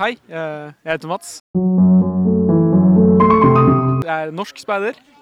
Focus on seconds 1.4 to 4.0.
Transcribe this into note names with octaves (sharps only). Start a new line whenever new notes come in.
F#3
F#2
F#2
A3
E3
F#2
A3
A3 C6
C#6
C3 C6
D#6
C3